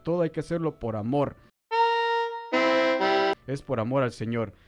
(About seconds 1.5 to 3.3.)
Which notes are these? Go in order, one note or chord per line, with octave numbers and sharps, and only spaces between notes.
A#4
C4 E4
G3 E4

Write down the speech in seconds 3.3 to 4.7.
Es por amor al Señor.